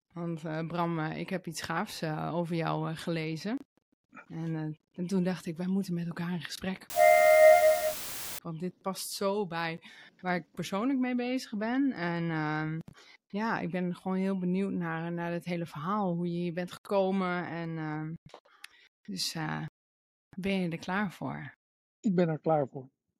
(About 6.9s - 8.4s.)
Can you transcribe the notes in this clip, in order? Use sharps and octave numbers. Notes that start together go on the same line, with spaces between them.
D#5 F5